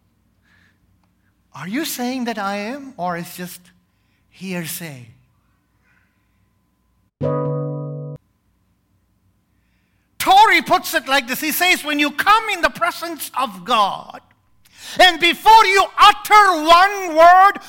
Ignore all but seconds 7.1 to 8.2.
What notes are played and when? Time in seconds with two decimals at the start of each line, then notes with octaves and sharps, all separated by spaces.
7.21 D3 B3 B4 C#5 D#5
7.45 D3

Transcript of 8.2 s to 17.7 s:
Torrey puts it like this. He says, when you come in the presence of God, and before you utter one word